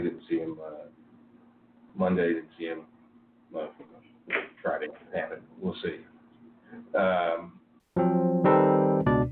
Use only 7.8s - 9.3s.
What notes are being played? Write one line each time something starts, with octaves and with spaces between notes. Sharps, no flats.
F3 F#3 C4
D#3 G3 C4 D#4 A4 B4
C#2 B2 D4 D5